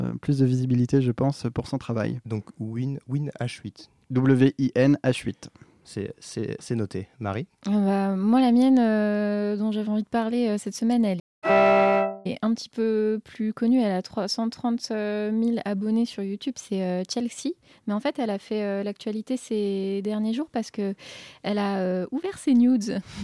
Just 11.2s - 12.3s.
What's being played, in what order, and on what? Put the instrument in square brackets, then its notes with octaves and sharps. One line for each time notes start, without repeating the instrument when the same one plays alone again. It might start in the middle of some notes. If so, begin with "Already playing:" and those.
[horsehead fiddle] G3 E5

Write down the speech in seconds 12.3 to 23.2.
est un petit peu plus connue. Elle a 330 000 abonnés sur YouTube. C'est euh, Chelsea. Mais en fait, elle a fait euh, l'actualité ces derniers jours parce que elle a euh, ouvert ses nudes